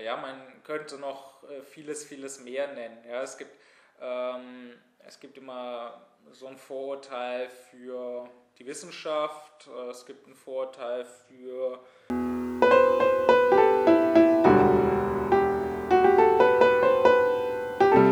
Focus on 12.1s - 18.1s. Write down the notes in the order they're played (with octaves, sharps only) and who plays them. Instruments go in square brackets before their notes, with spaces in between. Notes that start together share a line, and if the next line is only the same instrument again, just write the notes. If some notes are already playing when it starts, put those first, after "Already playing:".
Already playing: [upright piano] E2 B2
B4
C5
C5
B4
G4
A4
E4
E4
E1 D2 D3 G3 F#4
G4
F#4
G4
A4
B4
B4
C5
B4
G4
C3 G3 A4